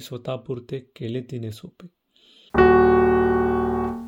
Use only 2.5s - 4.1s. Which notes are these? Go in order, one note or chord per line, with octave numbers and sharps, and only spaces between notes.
D#1 F#4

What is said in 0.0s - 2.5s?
स्वतःपुरते केले तिने सोपे.